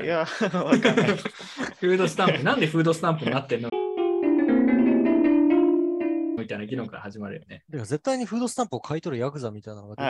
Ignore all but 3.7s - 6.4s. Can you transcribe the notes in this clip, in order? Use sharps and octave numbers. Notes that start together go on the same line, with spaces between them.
F#4 G#4
F4 G4
D4 E4
C#4
A#3 C4
B3 C#4
E4
C#4 D#4
D4 E4
D4 E4
D#4 F4
D4 E4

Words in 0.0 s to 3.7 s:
いや、わかんない。フードスタンプ、なんでフードスタンプになってんの？